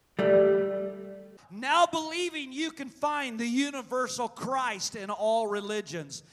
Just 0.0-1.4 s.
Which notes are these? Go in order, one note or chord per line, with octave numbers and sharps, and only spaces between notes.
G3 A3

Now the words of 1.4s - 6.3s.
now believing you can find the universal Christ in all religions.